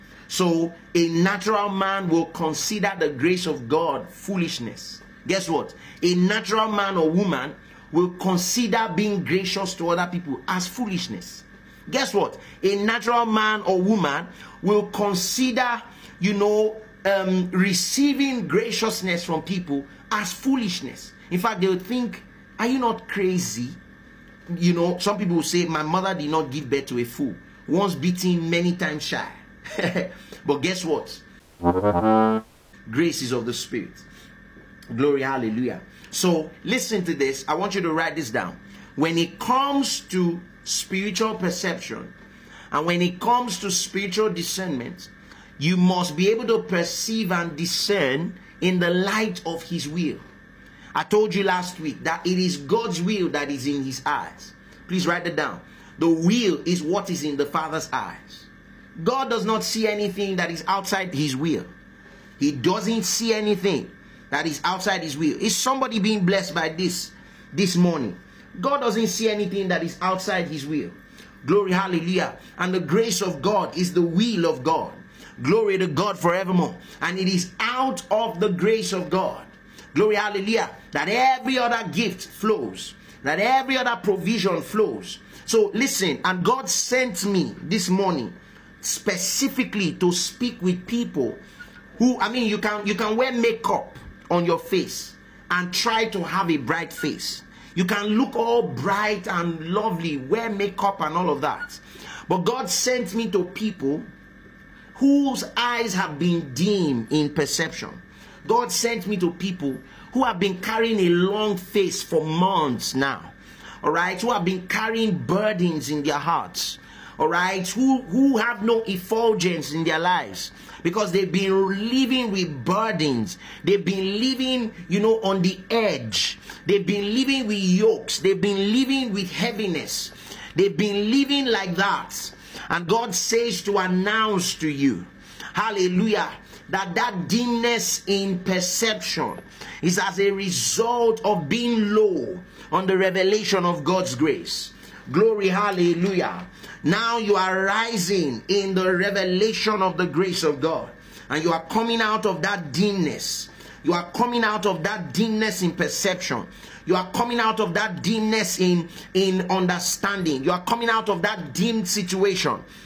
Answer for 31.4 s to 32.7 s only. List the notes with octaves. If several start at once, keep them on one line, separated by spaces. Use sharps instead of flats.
F2
F#2
G#2
F2
A2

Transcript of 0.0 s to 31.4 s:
So, a natural man will consider the grace of God foolishness. Guess what? A natural man or woman will consider being gracious to other people as foolishness. Guess what? A natural man or woman will consider, you know, um, receiving graciousness from people as foolishness. In fact, they will think, Are you not crazy? You know, some people say, My mother did not give birth to a fool, once beaten, many times shy. but guess what?